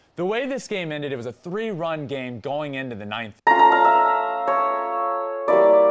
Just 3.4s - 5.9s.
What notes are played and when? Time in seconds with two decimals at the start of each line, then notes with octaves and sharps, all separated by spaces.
3.47 A3 C#4 F4 A#5
3.59 A#5
3.72 F5
3.85 E5
4.47 C#5
5.48 G3 A#3 E4 D5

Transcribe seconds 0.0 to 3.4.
The way this game ended, it was a three run game going into the ninth